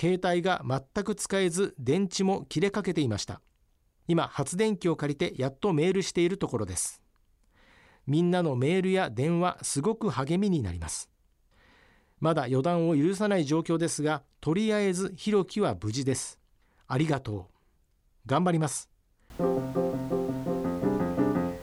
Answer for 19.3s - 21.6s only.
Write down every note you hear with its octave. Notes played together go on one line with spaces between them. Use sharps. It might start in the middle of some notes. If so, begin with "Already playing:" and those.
F3 C4 G4
C3
F3 C4 G4
C3
F3 C4 G4
C3
F3 C4 G4
F2
C3 G3 D4 G#4
F2
C3 G3 D4 G#4
F2